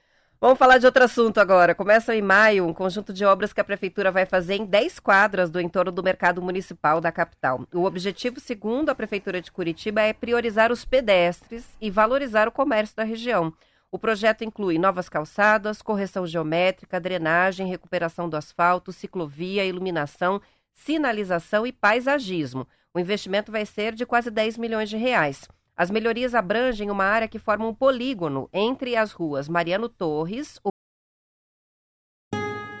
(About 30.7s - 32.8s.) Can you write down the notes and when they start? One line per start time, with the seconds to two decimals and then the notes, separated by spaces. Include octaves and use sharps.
32.33 G#4